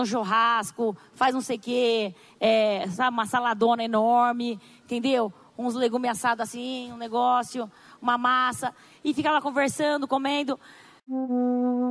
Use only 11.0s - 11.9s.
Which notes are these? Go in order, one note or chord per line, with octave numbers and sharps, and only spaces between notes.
C4
B3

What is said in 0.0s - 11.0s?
churrasco, faz não sei o quê, é, sabe, uma saladona enorme, entendeu? Uns legumes assados assim, um negócio, uma massa, e fica lá conversando, comendo.